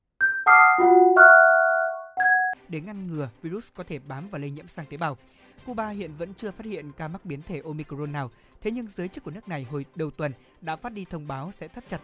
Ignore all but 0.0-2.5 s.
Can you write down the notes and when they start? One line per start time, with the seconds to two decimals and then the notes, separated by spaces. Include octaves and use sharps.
0.21 G6
0.46 F#5 A5 D6 D#6 F6 C7
0.78 F4 F#4 F#5
1.16 E5 F#5 C#6 F6 F#6
2.17 F#5 G#6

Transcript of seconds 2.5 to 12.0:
để ngăn ngừa virus có thể bám và lây nhiễm sang tế bào. Cuba hiện vẫn chưa phát hiện ca mắc biến thể Omicron nào, thế nhưng giới chức của nước này hồi đầu tuần đã phát đi thông báo sẽ thắt chặt